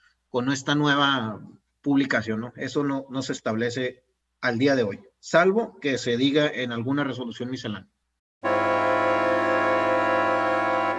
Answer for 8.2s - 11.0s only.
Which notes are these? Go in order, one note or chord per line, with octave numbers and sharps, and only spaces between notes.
G#2 C4 E4 F4 C#5